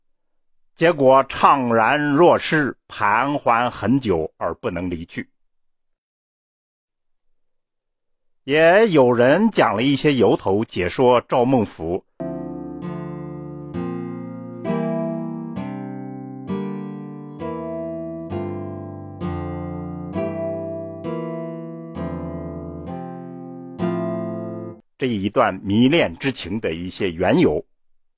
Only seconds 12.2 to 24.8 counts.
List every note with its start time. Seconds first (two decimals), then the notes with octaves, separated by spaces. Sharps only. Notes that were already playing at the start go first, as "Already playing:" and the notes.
Already playing: D2 D3 F3 C4 E4
12.82 D2 D3 F3
13.74 A#2 F3 C4
14.65 E3 G3 A#3 E4 G4
15.56 C3 G3 D4
16.47 D3 G3 A#3
17.39 E2 E3 A#3 E4
18.30 G2 D3 A3 C4 F4
19.21 F2 D3 F3
20.13 G2 E3 A3 E4 G4
21.04 E3 A#3 F4
21.95 E2 D3 F3 A3 C4
22.87 C3 F3 C4
23.79 A2 F3 A3 C4 F4